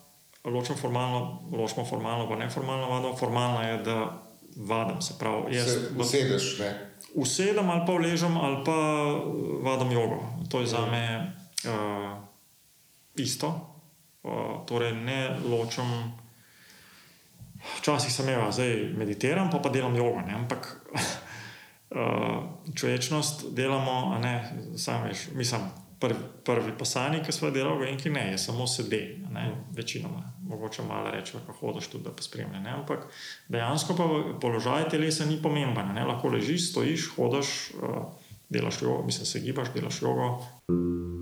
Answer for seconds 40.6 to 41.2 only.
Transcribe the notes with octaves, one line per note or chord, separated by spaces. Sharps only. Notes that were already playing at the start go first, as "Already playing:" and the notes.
F2